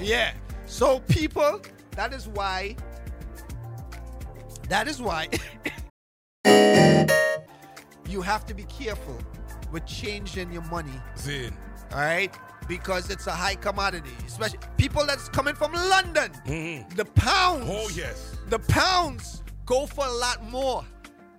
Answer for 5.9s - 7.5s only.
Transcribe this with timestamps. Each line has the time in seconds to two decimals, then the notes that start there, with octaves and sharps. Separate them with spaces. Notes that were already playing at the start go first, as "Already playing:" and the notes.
6.45 G#3 B3 C#4 D#4 E4 G#4
6.74 F2 A2 D#3 F3 G3
7.08 A#4 C#5 D#5